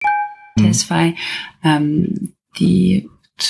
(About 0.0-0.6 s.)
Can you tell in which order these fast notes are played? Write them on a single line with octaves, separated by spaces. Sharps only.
D7 G#5 G6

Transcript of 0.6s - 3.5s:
Tesfaye, ähm, die